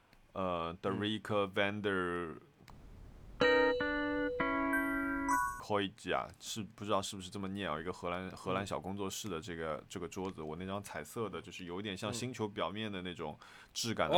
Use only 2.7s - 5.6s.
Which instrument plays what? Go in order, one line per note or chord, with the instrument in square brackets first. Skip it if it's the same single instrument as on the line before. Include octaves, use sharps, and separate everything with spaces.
[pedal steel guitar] C#4 D#4 A#4 [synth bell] B4
[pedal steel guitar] D4
C#4 E4
[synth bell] G6
B5 C#6 F#6